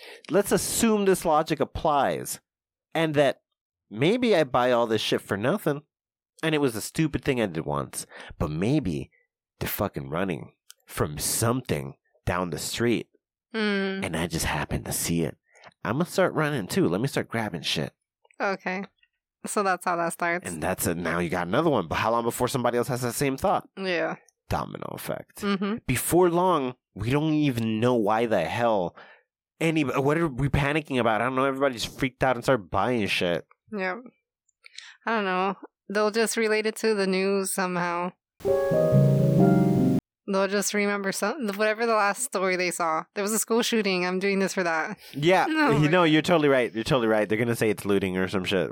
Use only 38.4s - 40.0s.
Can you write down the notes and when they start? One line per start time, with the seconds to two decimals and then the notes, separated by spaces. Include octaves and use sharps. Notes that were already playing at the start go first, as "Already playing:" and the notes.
38.45 G4 G#4 C#5
38.71 D#3 E3 B3 C5 D#5
38.92 C#3 G3 A#4
39.18 E3 C#5
39.37 F#3 G#3 D4 D#4 G4 F5
39.75 A#2 C4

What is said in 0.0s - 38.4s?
Let's assume this logic applies and that maybe I buy all this shit for nothing and it was a stupid thing I did once, but maybe they're fucking running from something down the street Mm. and I just happened to see it. I'm gonna start running too. Let me start grabbing shit. Okay. So that's how that starts. And that's it. Now you got another one. But how long before somebody else has that same thought? yeah. Domino effect. hmm Before long, we don't even know why the hell any. What are we panicking about? I don't know. Everybody's freaked out and started buying shit. Yeah. I don't know. They'll just relate it to the news somehow.